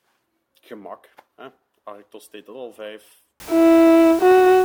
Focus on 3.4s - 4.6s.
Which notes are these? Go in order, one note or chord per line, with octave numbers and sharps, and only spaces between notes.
E4
F#4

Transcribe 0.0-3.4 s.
gemak. Hè? Arctos deed dat al vijf